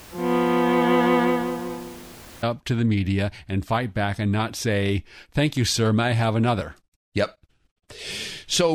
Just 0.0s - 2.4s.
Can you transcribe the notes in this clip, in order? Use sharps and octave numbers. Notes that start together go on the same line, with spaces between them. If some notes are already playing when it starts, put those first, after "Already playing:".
F3 B3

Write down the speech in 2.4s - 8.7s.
up to the media and fight back and not say, "Thank you, sir. May I have another?" Yep. So